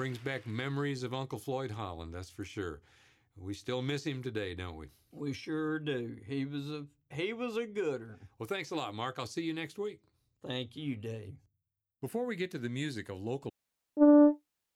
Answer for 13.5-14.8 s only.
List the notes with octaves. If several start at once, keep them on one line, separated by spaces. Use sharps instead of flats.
D4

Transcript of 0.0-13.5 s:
brings back memories of Uncle Floyd Holland, that's for sure. We still miss him today, don't we? We sure do. He was a he was a gooder. Well, thanks a lot, Mark. I'll see you next week. Thank you, Dave. Before we get to the music of local